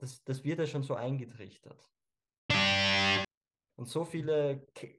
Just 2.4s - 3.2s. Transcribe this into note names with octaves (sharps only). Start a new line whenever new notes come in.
D4 G4